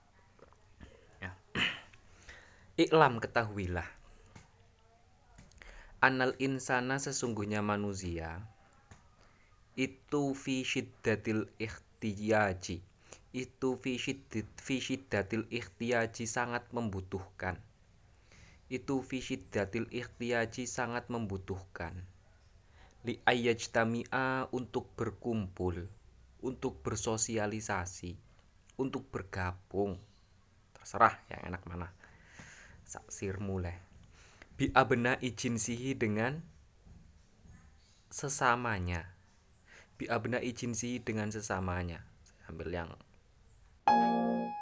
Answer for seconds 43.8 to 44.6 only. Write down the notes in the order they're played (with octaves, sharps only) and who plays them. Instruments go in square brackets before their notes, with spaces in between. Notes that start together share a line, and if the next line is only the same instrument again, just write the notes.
[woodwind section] C2 A#2 F3 A#3 [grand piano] G#5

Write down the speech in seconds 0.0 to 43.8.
Ya. Iklam ketahuilah anal insana sesungguhnya manusia itu fi syiddatil ikhtiyaji itu fi syiddatil ikhtiyaji sangat membutuhkan. Itu datil ikhtiyaji sangat membutuhkan. Li ayyajtami'a untuk berkumpul untuk bersosialisasi untuk bergabung. Terserah yang enak mana. Saksir mulai bi abna ijinsihi dengan sesamanya. Bi abna ijinsihi dengan sesamanya. Ambil yang